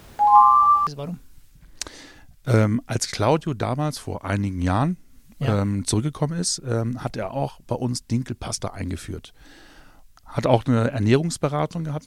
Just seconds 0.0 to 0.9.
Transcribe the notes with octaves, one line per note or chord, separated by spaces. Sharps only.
G#5
C6
D6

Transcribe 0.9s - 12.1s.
ist warum. Ähm, als Claudio damals vor einigen Jahren Ja. ähm, zurückgekommen ist, ähm, hat er auch bei uns Dinkelpasta eingeführt. Hat auch eine Ernährungsberatung gehabt,